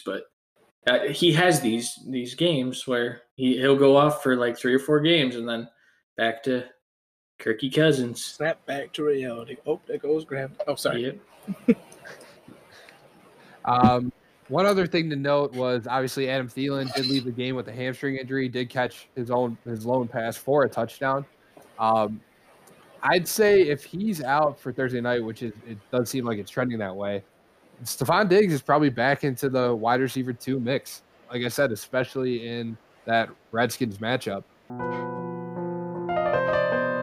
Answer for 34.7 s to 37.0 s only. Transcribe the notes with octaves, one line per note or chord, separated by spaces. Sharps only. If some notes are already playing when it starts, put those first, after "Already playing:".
Already playing: B2
F3 B4
F3
F3
F3
F5
D#5
D5
C3 C5
D#5
D5
B3 C5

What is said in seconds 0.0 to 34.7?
But uh, he has these these games where he he'll go off for like three or four games, and then back to Kirky Cousins. Snap back to reality. Oh, there goes Graham. Oh, sorry. Yep. Um, one other thing to note was obviously Adam Thielen did leave the game with a hamstring injury. Did catch his own his lone pass for a touchdown. Um, I'd say if he's out for Thursday night, which is it does seem like it's trending that way, Stefon Diggs is probably back into the wide receiver two mix. Like I said, especially in that Redskins matchup.